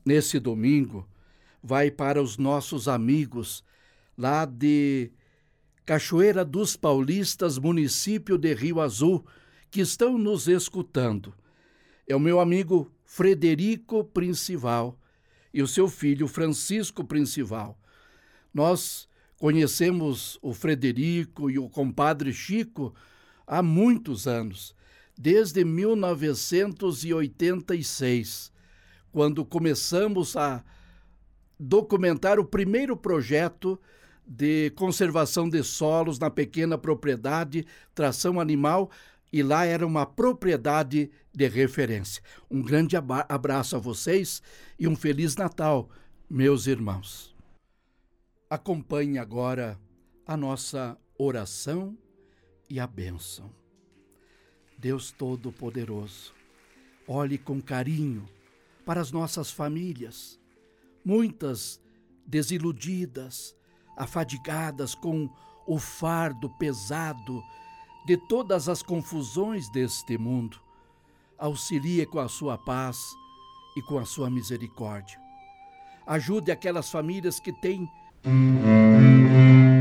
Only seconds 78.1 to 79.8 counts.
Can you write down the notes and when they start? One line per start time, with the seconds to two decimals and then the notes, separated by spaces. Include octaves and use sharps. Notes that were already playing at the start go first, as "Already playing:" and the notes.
78.25 C3
78.59 A2
78.93 C3
79.28 C3